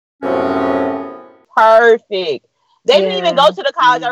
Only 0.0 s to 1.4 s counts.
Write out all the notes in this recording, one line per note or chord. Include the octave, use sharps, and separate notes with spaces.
F#2 A2 C3 F3 B3 C#4